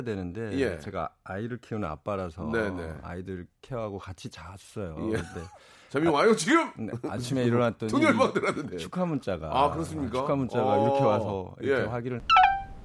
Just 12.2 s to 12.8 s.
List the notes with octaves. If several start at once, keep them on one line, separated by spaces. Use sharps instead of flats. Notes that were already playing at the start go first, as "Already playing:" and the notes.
E6
F#5
G5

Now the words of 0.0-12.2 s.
되는데 예. 제가 아이를 키우는 아빠라서 네네. 아이들 케어하고 같이 잤어요. 예. 근데 잠이 와요, 지금? 네, 아침에 일어났더니 돈이 얼마 들었는데. 축하 문자가 아, 그렇습니까? 축하 문자가 어, 이렇게 와서 이렇게 예. 확인을